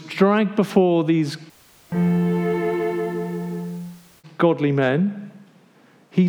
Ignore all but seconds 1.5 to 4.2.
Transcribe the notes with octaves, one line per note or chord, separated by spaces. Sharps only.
F3 F4 A4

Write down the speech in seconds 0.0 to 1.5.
dragged before these